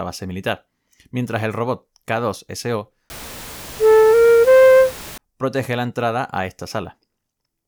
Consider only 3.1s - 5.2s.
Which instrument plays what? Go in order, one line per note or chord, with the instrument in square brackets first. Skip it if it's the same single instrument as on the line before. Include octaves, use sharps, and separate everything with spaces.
[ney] A4
A#4
C5